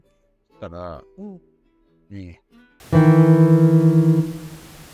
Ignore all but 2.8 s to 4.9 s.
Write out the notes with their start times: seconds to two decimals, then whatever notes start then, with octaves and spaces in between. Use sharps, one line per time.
2.93 D#3 E3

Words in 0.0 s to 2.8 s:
したら、うん。ね、